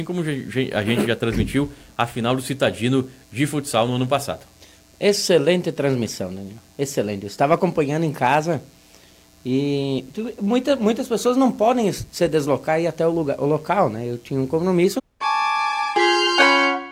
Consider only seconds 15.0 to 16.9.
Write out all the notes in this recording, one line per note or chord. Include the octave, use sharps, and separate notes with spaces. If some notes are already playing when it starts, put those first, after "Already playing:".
G#5 A5 C#6 D6
F4 G#4 G#5 C6 F6 G6 B6
C#4 F#5 G5 B5